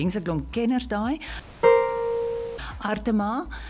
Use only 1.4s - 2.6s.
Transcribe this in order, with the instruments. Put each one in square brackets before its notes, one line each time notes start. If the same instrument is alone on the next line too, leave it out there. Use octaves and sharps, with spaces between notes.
[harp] A#4 C5 D6